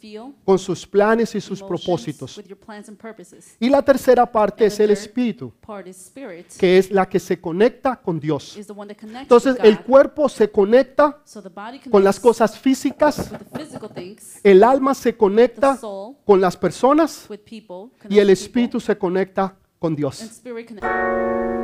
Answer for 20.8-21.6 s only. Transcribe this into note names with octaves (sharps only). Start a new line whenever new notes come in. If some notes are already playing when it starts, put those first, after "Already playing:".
A#2 F#4 A4 C#5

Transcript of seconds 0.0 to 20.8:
con sus planes y sus propósitos. with your plans and purposes. Y la tercera parte es the el espíritu, que es la que se conecta con Dios. Entonces with el cuerpo se conecta con las cosas físicas, with the physical things, el alma se conecta con las personas y el espíritu se conecta con Dios.